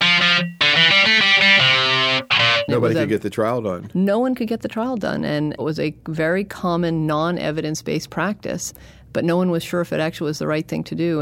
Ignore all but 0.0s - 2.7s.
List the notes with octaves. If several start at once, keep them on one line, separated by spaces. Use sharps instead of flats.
F3
F3
D3
E3
G3
A3
G3
G3
C3
A#2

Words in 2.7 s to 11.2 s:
Nobody could a, get the trial done. No one could get the trial done, and it was a very common non-evidence based practice. But no one was sure if it actually was the right thing to do.